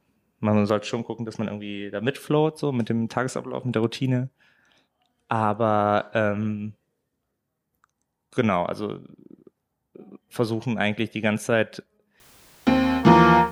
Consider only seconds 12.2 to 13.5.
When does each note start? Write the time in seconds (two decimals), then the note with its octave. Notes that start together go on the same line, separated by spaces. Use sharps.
12.67 D#2 C4
13.05 D#2 E3 F3 A#3